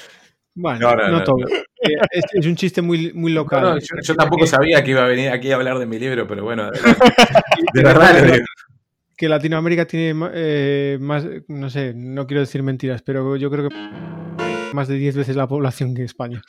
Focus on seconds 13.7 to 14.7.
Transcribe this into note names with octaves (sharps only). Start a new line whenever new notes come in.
D#4 G#4
G2 A#2 E3
A3 F4 A#4 B4 C#5